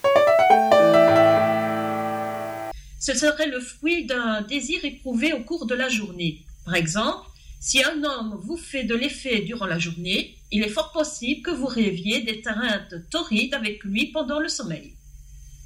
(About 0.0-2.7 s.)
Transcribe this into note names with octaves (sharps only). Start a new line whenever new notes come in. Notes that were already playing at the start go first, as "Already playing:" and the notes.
C#5
D5
E5
F#5
A3 G5
D5
E3
E5
A2
E5
A2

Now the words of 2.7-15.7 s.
Ce serait le fruit d'un désir éprouvé au cours de la journée. Par exemple, si un homme vous fait de l'effet durant la journée, il est fort possible que vous rêviez d'étreintes torrides avec lui pendant le sommeil.